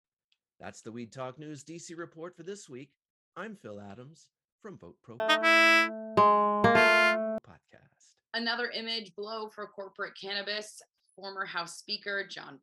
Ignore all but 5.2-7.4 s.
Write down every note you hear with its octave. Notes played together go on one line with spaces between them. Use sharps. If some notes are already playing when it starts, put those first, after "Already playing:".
Already playing: A3
D#4
E4
G#3
A#3
A3 F4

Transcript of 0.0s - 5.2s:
That's the Weed Talk News DC report for this week. I'm Phil Adams from Vote Pro